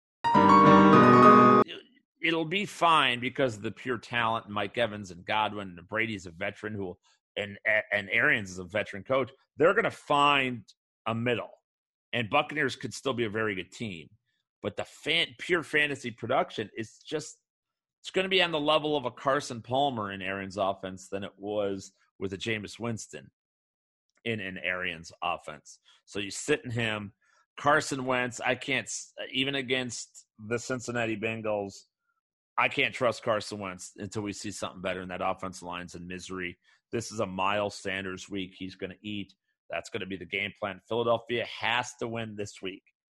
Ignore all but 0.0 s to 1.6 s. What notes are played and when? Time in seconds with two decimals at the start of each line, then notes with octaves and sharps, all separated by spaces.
0.24 A#5
0.34 G2 D#3 G3 B5
0.49 C#6
0.63 G2 D#3 G3
0.93 B2 G#3 D#6
1.03 D#6
1.13 C#6
1.22 B2 G#3 D#6